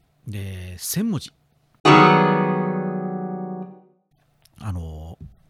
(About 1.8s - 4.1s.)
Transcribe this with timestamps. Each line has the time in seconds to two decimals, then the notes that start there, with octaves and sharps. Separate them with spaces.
1.85 D#3 F#3 G3 B3 F#4 G#4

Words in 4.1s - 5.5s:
あの、